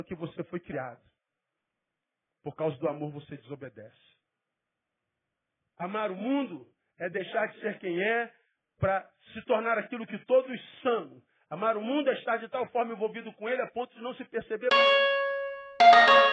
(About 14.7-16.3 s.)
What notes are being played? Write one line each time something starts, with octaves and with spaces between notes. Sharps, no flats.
C#5
F5
D#5
C#5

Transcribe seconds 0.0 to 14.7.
que você foi criado. Por causa do amor você desobedece. Amar o mundo é deixar de ser quem é para se tornar aquilo que todos são. Amar o mundo é estar de tal forma envolvido com ele a ponto de não se perceber